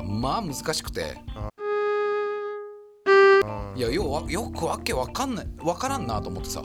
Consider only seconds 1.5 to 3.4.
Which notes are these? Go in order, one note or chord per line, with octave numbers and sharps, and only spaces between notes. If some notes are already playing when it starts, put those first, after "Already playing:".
G#4
G4